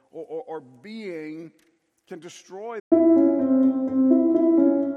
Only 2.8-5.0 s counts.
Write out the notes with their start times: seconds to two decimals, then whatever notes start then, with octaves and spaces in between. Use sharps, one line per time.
2.92 E4
3.16 C#4
3.39 C4
3.63 C4
3.87 C4
4.10 E4
4.34 E4
4.57 C#4